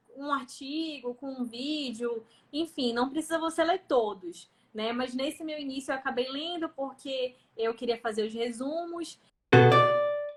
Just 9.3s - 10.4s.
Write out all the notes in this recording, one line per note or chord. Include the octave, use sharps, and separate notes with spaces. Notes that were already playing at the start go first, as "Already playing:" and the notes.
B2 B3 F#4 A4
D5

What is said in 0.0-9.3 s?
um artigo, com um vídeo, enfim, não precisa você ler todos né? Mas nesse meu início eu acabei lendo porque eu queria fazer os resumos.